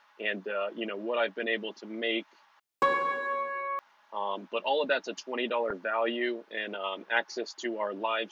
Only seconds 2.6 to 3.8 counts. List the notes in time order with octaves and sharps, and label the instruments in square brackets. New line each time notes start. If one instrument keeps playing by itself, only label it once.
[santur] C#5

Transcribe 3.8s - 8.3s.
Um, but all of that's a twenty dollar value and um, access to our live